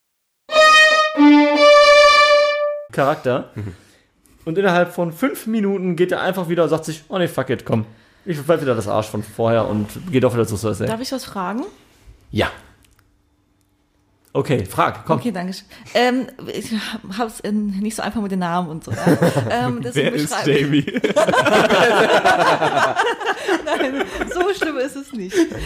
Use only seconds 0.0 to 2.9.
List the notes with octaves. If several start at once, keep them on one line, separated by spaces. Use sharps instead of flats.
D#5
D4
D5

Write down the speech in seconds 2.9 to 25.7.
Charakter. Und innerhalb von fünf Minuten geht er einfach wieder und sagt sich, oh nee, fuck it, komm. Ich verpfeife wieder das Arsch von vorher und geht auch wieder zu Cersei. Darf ich was fragen? Ja. Okay, frag, komm. Okay, danke schön. Ähm, ich hab's äh, nicht so einfach mit den Namen und so. Ja. Ähm, deswegen Wer ist Jamie? Nein, so schlimm ist es nicht.